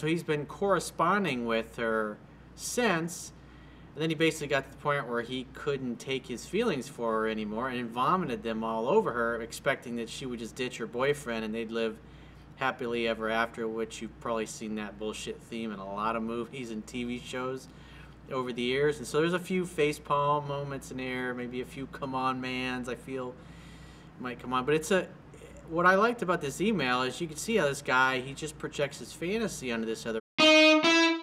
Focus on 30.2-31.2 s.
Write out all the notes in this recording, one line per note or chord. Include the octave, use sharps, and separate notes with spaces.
D#4
E4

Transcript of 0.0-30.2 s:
so he's been corresponding with her since and then he basically got to the point where he couldn't take his feelings for her anymore and vomited them all over her, expecting that she would just ditch her boyfriend and they'd live happily ever after, which you've probably seen that bullshit theme in a lot of movies and TV shows over the years. And so there's a few facepalm moments in there, maybe a few come on mans I feel might come on. But it's a what I liked about this email is you can see how this guy he just projects his fantasy onto this other